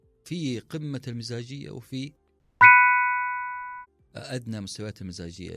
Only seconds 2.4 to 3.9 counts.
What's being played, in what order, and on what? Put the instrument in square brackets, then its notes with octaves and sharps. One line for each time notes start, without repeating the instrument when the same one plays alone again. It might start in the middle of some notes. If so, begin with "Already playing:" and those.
[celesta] B5 F#6 B6 C#7 D#7